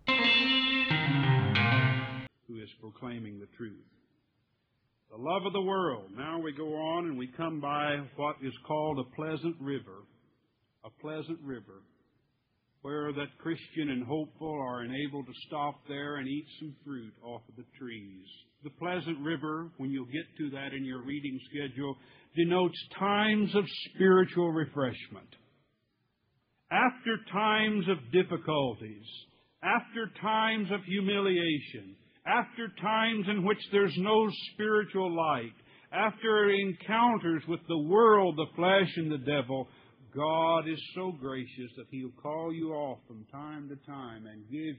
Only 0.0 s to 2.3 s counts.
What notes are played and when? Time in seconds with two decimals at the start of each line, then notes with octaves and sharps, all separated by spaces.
0.08 C4
0.19 A#3
0.24 C4
0.90 D#3
1.06 C#3
1.23 C3
1.39 G#2
1.55 A#2
1.72 C3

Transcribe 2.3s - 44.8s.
who is proclaiming the truth. The love of the world. Now we go on and we come by what is called a pleasant river. A pleasant river where that Christian and hopeful are enabled to stop there and eat some fruit off of the trees. The pleasant river, when you'll get to that in your reading schedule, denotes times of spiritual refreshment. After times of difficulties, after times of humiliation, after times in which there's no spiritual light, after encounters with the world, the flesh, and the devil, God is so gracious that He'll call you off from time to time and give